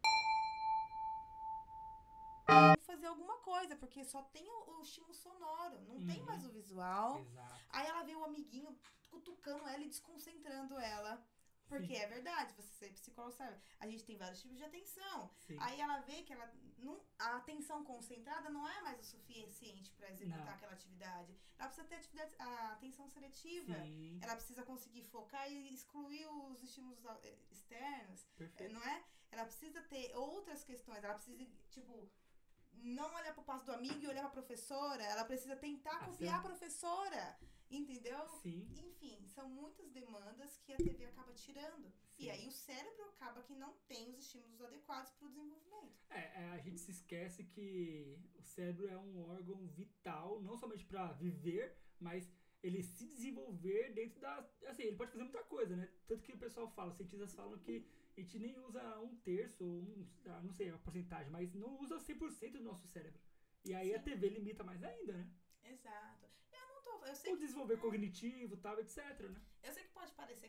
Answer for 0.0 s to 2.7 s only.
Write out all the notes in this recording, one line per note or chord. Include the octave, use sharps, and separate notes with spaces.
A5
E3 D4 D#5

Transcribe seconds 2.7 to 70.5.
que fazer alguma coisa, porque só tem o, o estímulo sonoro, não uhum. tem mais o visual. Exato. Aí ela vê o amiguinho cutucando ela e desconcentrando ela. Porque Sim. é verdade, você ser psicólogo sabe. A gente tem vários tipos de atenção. Sim. Aí ela vê que ela não, a atenção concentrada não é mais o suficiente para executar não. aquela atividade. Ela precisa ter atividade, a atenção seletiva. Sim. Ela precisa conseguir focar e excluir os estímulos eh, externos. Perfeito. Não é? Ela precisa ter outras questões. Ela precisa, tipo, não olhar pro passo do amigo e olhar pra professora. Ela precisa tentar ah, copiar a professora. Entendeu? Sim. Enfim, são muitas demandas que a TV acaba tirando. Sim. E aí o cérebro acaba que não tem os estímulos adequados para o desenvolvimento. É, é, a gente se esquece que o cérebro é um órgão vital, não somente para viver, mas ele se desenvolver dentro da. Assim, ele pode fazer muita coisa, né? Tanto que o pessoal fala, os cientistas falam que a gente nem usa um terço, um, ah, não sei a porcentagem, mas não usa 100% do nosso cérebro. E aí Sim. a TV limita mais ainda, né? Exato. Eu não tô. Eu sei o desenvolver que, cognitivo tal, etc, né? Eu sei que pode parecer